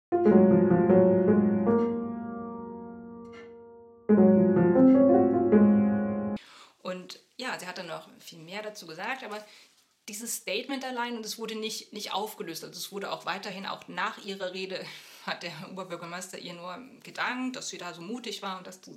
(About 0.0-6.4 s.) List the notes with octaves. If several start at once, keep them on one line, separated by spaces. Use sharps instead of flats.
F4
G#3
F#3
F3
F3
F#3
G#3
A#3
G#3
F#3
F3
F3
C4
C#4
F4
F#4
F4
G#3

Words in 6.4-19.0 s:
Und ja, sie hat dann noch viel mehr dazu gesagt, aber dieses Statement allein und es wurde nicht, nicht aufgelöst. Also es wurde auch weiterhin, auch nach ihrer Rede, hat der Oberbürgermeister ihr nur gedankt, dass sie da so mutig war und das,